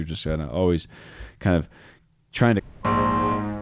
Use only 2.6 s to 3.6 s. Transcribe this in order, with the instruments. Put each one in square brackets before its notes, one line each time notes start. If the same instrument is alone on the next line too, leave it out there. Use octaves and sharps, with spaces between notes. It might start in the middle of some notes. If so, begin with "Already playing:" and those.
[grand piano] A#1 [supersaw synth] G#2 [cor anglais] C5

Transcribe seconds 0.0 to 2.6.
just kind of always kind of trying to